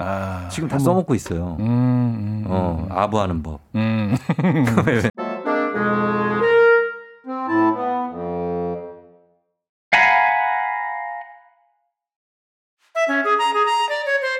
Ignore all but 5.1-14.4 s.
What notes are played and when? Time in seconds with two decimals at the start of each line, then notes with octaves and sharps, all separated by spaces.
5.18 F3 F#3 G#3 A#3 A4 E5
5.45 G#3 A#3 C4 D4
5.74 F2 G#2 B2 G#3
6.41 A#4
7.26 C4
7.48 A2 E4 A5
7.74 B3
8.07 F2
9.93 F5 F#5 G#5 A#5 B5
12.95 E5
13.08 C#4
13.24 G#4
13.39 A#5
13.54 G#4
13.66 A#5
13.89 D5
14.06 C#5
14.22 C5